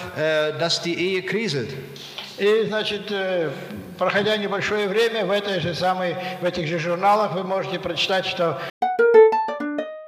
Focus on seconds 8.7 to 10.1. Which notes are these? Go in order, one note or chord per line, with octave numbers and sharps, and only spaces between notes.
F#5
A#4
A4
A5
D5
D4
D#5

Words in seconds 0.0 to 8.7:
äh, dass die Ehe kriselt. И, значит, э, проходя небольшое время, в, этой же самой, в этих же журналах вы можете прочитать, что